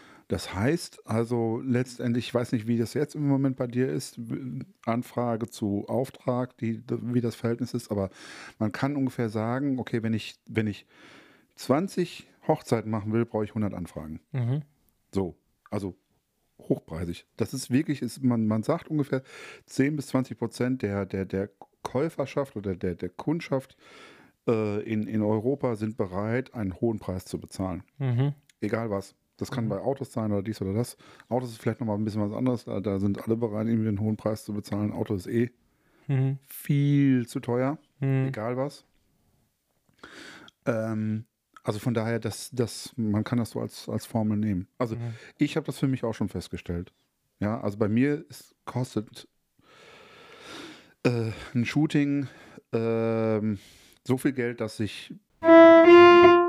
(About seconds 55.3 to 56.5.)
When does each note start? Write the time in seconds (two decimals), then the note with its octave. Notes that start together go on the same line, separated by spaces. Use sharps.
55.45 E4
55.87 F4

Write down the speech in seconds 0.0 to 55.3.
Das heißt also letztendlich, ich weiß nicht, wie das jetzt im Moment bei dir ist, Anfrage zu Auftrag, die, wie das Verhältnis ist, aber man kann ungefähr sagen, okay, wenn ich, wenn ich 20 Hochzeiten machen will, brauche ich 100 Anfragen. So, also hochpreisig. Das ist wirklich, ist, man, man sagt ungefähr 10 bis 20 Prozent der, der, der Käuferschaft oder der, der Kundschaft äh, in, in Europa sind bereit, einen hohen Preis zu bezahlen. Egal was. Das kann bei Autos sein oder dies oder das. Autos ist vielleicht nochmal ein bisschen was anderes. Da, da sind alle bereit, irgendwie einen hohen Preis zu bezahlen. Auto ist eh viel zu teuer. Egal was. Ähm, also von daher, das, das, man kann das so als, als Formel nehmen. Also ich habe das für mich auch schon festgestellt. Ja, also bei mir ist, kostet äh, ein Shooting ähm, so viel Geld, dass sich